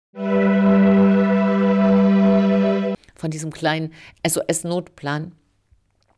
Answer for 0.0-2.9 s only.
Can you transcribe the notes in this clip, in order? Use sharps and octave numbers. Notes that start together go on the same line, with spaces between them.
G3 B4 E5